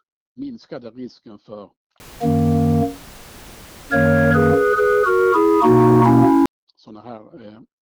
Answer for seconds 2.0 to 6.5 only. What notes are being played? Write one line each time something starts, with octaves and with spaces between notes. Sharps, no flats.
F#2 D#3 A#3
F#2 D#3 A#3 A#4 C#5
G#4 B4
G#4 B4
F#4 A#4
E4 G#4
B2 A#3 D#4 F#4
C#4 E4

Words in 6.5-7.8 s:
sådana här eh,